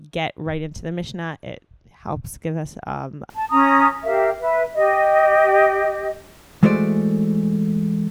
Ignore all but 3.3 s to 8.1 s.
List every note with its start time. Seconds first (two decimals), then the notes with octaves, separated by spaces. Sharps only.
3.35 A5
3.50 C#4 A#5 D#6
4.04 G4 A#4 E5 F5
4.40 B4 E5
4.76 G4 D#5
6.63 E3 G#3 A3 F#4 C5 D5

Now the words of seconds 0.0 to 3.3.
get right into the Mishnah, it helps give us um,